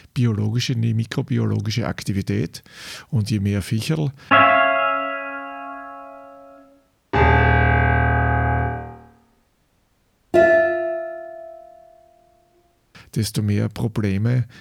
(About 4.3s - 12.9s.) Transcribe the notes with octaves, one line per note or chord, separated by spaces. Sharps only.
C#4 C#5 E5 F5
D#1 G#4 A5
F4 E5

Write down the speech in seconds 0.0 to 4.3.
biologische, die mikrobiologische Aktivität und je mehr Ficherl,